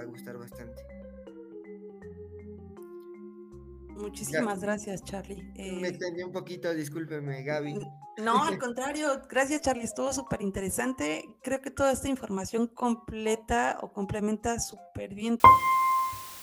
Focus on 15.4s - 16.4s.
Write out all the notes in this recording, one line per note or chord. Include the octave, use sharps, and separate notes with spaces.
C6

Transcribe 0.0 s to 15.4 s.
gustar bastante. Muchísimas gracias, Charlie. me extendí un poquito, discúlpeme, Gaby. No, al contrario, gracias, Charlie. Estuvo súper interesante. Creo que toda esta información completa o complementa súper bien